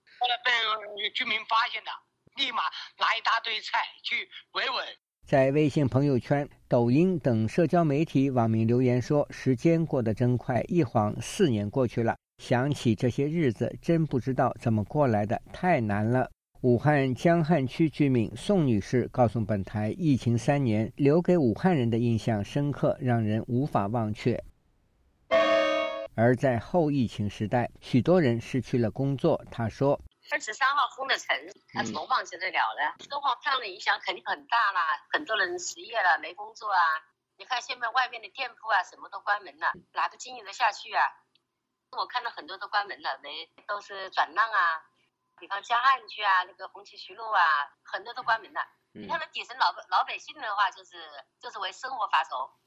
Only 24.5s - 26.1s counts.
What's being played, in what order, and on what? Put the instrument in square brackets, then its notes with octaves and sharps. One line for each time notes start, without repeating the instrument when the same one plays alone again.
[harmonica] D#4 C#5 [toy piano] E5 C#6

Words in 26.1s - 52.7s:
而在后疫情时代，许多人失去了工作。”她说。二十三号封的城，他怎么忘记得了呢？的话，这样的影响肯定很大啦，很多人失业了，没工作啊。你看现在外面的店铺啊，什么都关门了，哪个经营得下去啊？我看到很多都关门了，没都是转让啊。比方江汉区啊，那个红旗渠路啊，很多都关门了。你看那底层老老百姓的话，就是就是为生活发愁，